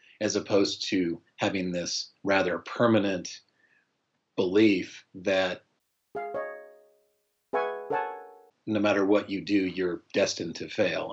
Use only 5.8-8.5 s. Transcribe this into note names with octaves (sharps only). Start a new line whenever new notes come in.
G#4 F5
C#5 D#5
G#4 B4 E5 F#5 G#5 C#6
A4 A#4 C#5 F#5 G#5 A5